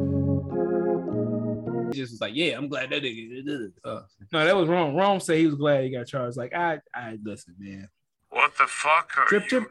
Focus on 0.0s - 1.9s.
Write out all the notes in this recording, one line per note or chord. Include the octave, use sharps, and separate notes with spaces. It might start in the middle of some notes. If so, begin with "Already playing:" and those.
Already playing: F#2 C#3 G#3 C#4
F3 G#3 C4 F4 G#4
A#2 G#3 D#4
C3 F3 A#3 F4 A#4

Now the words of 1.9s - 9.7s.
just was like, "Yeah, I'm glad that nigga." did it." Uh, No, that was wrong. Rome said he was glad he got charged. Like, I, I listen, man. What the fuck are Drip, you drip,